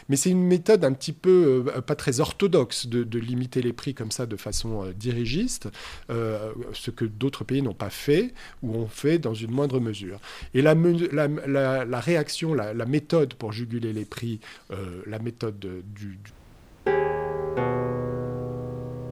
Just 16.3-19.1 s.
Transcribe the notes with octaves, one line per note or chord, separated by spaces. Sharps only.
D#2 G4 G#4
B2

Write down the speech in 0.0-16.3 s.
mais c'est une méthode un petit peu euh, pas très orthodoxe de, limiter les prix comme ça de façon euh, dirigiste, euh, ce que d'autres pays n'ont pas fait ou ont fait dans une moindre mesure. Et la, la, réaction, la, méthode pour juguler les prix, la méthode du,